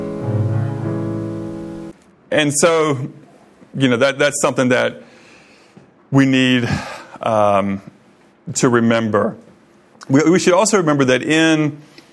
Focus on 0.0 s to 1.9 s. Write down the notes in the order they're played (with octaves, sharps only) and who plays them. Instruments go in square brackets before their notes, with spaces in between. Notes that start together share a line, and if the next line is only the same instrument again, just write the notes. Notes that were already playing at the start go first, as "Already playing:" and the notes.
Already playing: [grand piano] A2 E3 G#3 C#4
[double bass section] G#2 B2
A2 C#3
[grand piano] E3 G#3 C#4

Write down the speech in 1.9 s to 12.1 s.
and so, you know, that, that's something that we need um, to remember. We, we, should also remember that in,